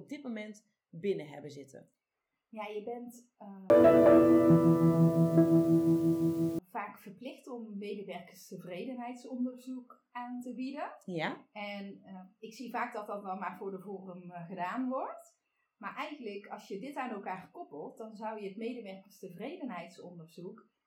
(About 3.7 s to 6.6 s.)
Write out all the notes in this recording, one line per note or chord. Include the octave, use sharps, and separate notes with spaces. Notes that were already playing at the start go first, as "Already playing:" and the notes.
Already playing: B3 E4 A4 B4 D5
E5
E4 D5
E3
E3
E4